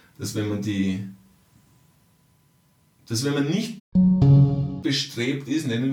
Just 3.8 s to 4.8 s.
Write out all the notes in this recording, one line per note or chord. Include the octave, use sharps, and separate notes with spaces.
F#3
C#3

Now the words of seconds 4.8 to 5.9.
bestrebt ist, nennen